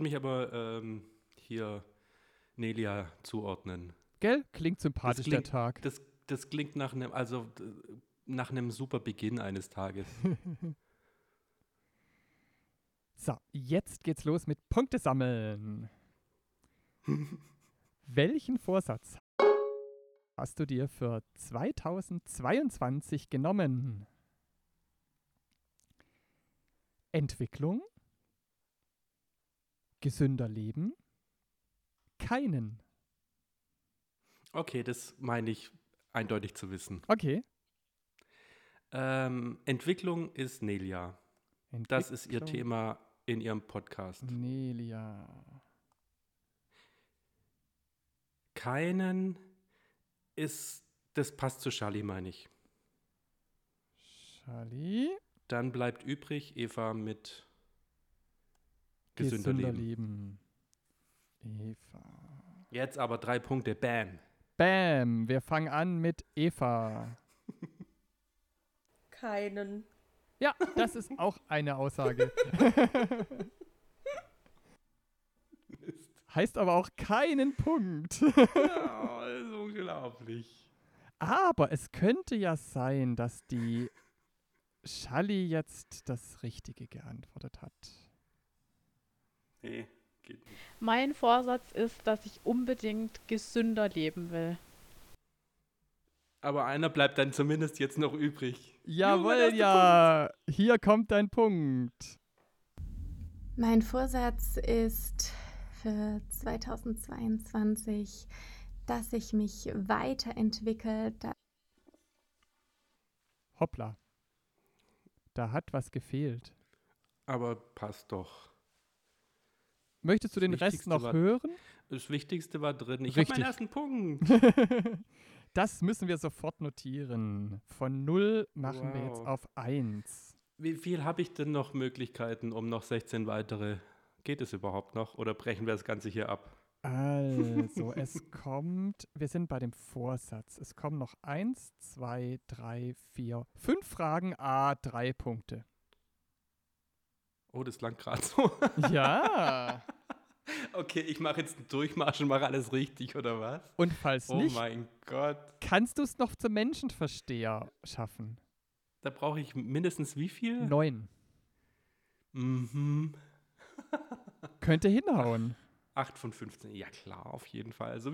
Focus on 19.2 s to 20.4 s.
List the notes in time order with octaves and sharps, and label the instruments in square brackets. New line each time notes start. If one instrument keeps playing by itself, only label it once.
[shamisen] G#4 C#5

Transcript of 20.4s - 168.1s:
hast du dir für 2022 genommen? Entwicklung? Gesünder Leben? Keinen. Okay, das meine ich eindeutig zu wissen. Okay. Ähm, Entwicklung ist Nelia. Das ist ihr Entwicklung. Thema in ihrem Podcast. Nelia. Keinen ist, das passt zu Charlie, meine ich. Charlie. Dann bleibt übrig Eva mit gesünder, Leben. Leben. Eva. Jetzt aber drei Punkte. Bam. Bam, wir fangen an mit Eva. Keinen. Ja, das ist auch eine Aussage. heißt aber auch keinen Punkt. Ja, das ist unglaublich. aber es könnte ja sein, dass die Schalli jetzt das Richtige geantwortet hat. Nee, geht nicht. Mein Vorsatz ist, dass ich unbedingt gesünder leben will. Aber einer bleibt dann zumindest jetzt noch übrig. Jawohl, ja. Hier kommt dein Punkt. Mein Vorsatz ist für 2022, dass ich mich weiterentwickle, Hoppla. Da hat was gefehlt. Aber passt doch. Möchtest du Das den Rest noch war- hören? Das Wichtigste war drin. Ich habe meinen ersten Punkt. Das müssen wir sofort notieren. Von 0 machen wir jetzt Wow. auf 1. Wie viel habe ich denn noch Möglichkeiten, um noch 16 weitere? Geht es überhaupt noch? Oder brechen wir das Ganze hier ab? Also, es kommt, wir sind bei dem Vorsatz. Es kommen noch 1, 2, 3, 4, 5 Fragen, a 3 Punkte. Oh, das lang gerade so. Ja. Okay, ich mache jetzt einen Durchmarsch und mache alles richtig, oder was? Und falls Oh nicht, mein Gott. kannst du es noch zum Menschenversteher schaffen. Da brauche ich mindestens wie viel? 9. Mhm. Könnte hinhauen. 8 von 15. Ja, klar, auf jeden Fall. So